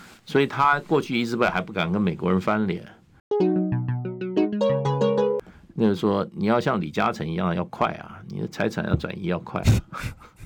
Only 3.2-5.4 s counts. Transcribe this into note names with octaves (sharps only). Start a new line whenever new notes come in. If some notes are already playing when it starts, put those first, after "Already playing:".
G#4
F#3 D#4 F#4
F#3
B2
B2
F#3
F#3
G#3 D#4 F#4
G#3
A#4 C#5
C#3
C#3 G#4 B4
G#3 A#4 C#5
G#3 G#4 B4